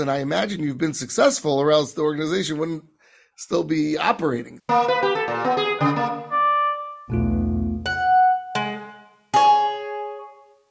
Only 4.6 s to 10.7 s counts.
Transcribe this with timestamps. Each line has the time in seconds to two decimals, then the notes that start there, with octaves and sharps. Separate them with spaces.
4.69 A#3
4.88 B4
5.03 G4
5.15 A4
5.28 A#2
5.44 B3
5.57 G#4
5.81 C#3
5.96 A#3
6.31 D5
7.10 B1 E2 B2 A3 F4
7.86 F#5
8.55 G#3
9.34 G#4 C#5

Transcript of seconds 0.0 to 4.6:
And I imagine you've been successful or else the organization wouldn't still be operating.